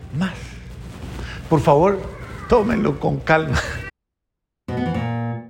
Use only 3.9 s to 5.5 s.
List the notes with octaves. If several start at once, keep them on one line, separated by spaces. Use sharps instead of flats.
B2
B3
E3
A#2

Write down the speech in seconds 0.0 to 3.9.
más. Por favor, tómenlo con calma.